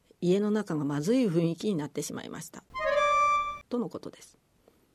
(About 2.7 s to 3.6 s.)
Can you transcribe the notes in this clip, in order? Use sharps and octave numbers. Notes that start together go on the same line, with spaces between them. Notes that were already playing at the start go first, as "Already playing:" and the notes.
C6
D#5
C#5
D5
D6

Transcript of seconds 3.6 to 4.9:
とのことです。